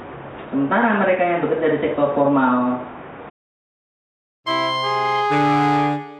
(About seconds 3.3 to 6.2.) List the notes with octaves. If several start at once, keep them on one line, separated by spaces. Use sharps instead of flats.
C3 E4 C6
G#4
D3